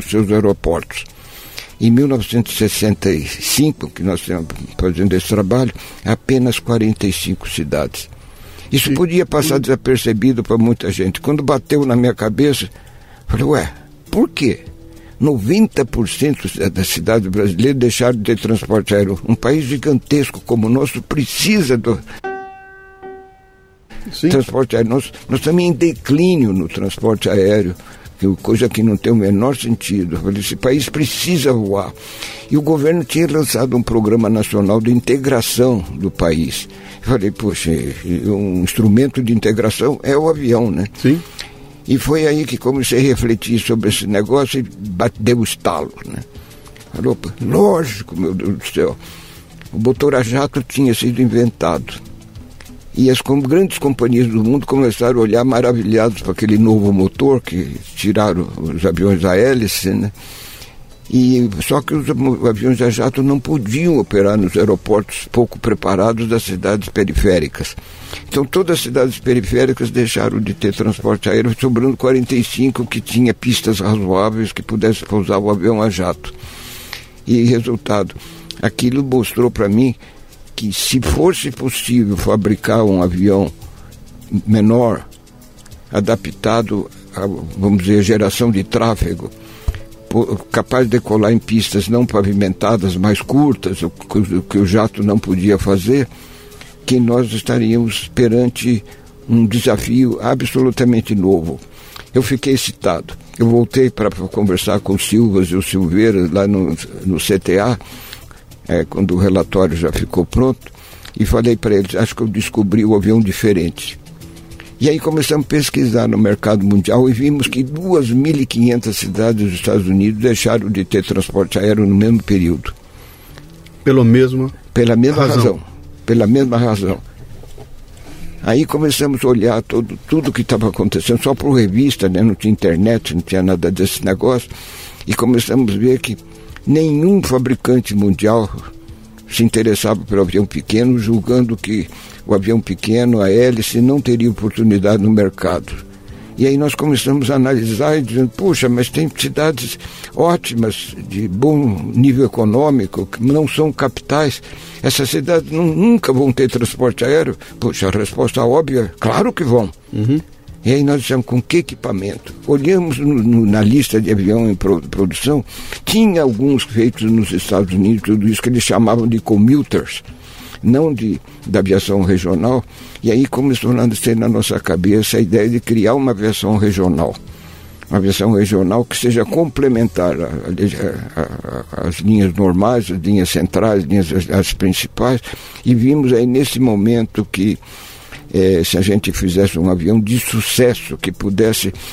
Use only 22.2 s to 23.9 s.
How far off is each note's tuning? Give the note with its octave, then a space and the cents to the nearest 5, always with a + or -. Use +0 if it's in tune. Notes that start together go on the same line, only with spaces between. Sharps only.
G4 -35
G4 -45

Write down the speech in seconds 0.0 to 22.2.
seus aeroportos. Em 1965, que nós estamos fazendo esse trabalho, apenas 45 cidades. Isso podia passar desapercebido para muita gente. Quando bateu na minha cabeça, falei, ué, por quê? 90% das cidades brasileiras deixaram de ter transporte aéreo. Um país gigantesco como o nosso precisa do